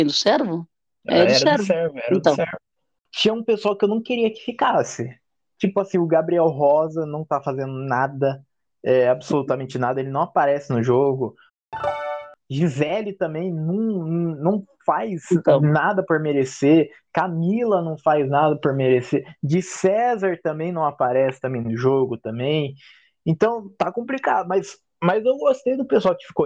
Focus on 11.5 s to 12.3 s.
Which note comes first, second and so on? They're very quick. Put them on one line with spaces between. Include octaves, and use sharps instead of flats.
A5 F#6 E6 D5 F#5